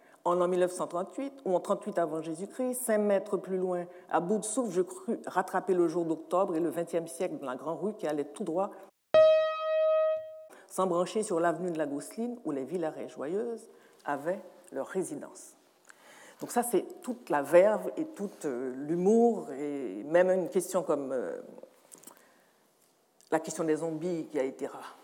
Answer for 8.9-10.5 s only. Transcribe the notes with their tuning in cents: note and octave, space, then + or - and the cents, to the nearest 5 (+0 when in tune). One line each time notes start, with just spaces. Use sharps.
D#5 +20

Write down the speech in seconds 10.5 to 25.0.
s'embrancher sur l'avenue de la Gosseline où les Villarets joyeuses avaient leur résidence. Donc ça, c'est toute la verve et tout euh, l'humour, et même une question comme euh, la question des zombies qui a été,